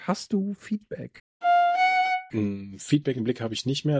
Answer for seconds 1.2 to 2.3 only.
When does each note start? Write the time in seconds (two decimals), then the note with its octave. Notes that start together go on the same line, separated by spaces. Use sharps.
1.43 F5
1.77 F#5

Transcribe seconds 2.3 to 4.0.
Mm, Feedback im Blick habe ich nicht mehr.